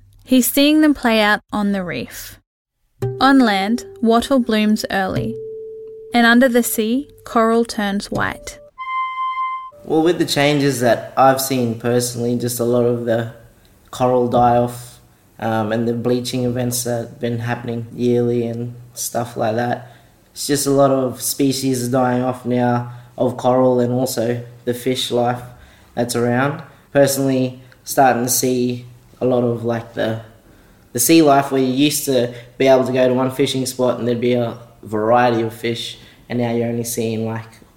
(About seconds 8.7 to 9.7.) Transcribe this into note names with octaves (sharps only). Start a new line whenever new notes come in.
C6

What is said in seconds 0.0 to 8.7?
he's seeing them play out on the reef. On land, wattle blooms early, and under the sea, coral turns white.